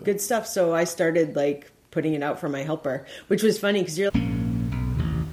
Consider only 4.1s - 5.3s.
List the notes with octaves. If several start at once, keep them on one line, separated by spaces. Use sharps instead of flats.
A#1 G#2 A#3 C#4
B1
A1 D#2 C3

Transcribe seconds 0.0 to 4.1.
good stuff. So I started like putting it out for my helper, which was funny because you're